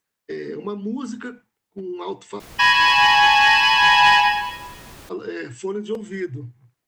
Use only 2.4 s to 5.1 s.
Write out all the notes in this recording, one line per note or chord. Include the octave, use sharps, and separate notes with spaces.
G#5 A5 B5 C#6 G#6 A#6